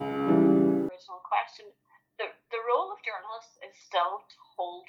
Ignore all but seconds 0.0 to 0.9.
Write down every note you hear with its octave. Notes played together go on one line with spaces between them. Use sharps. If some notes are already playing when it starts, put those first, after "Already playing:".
Already playing: C#2
C#3 E3 G3